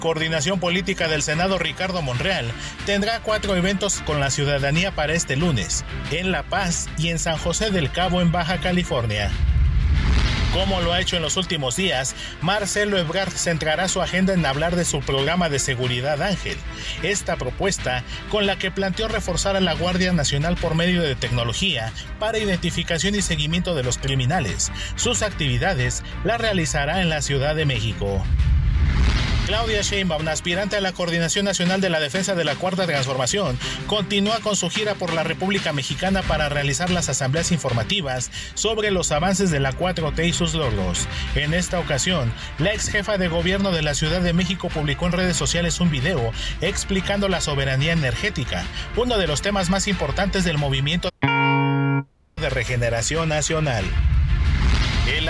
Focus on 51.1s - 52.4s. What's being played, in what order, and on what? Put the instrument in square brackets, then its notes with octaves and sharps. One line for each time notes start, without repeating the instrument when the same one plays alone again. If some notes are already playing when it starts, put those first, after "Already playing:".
[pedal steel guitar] C#3 A#4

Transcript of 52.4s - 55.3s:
de regeneración nacional. El